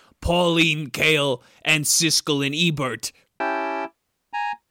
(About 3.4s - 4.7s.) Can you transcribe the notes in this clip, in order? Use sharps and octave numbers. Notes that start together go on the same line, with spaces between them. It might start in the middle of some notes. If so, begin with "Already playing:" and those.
Already playing: C#4 E4 G4 G5 A5
G#5 A#5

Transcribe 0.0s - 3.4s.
Pauline Kael and Siskel and Ebert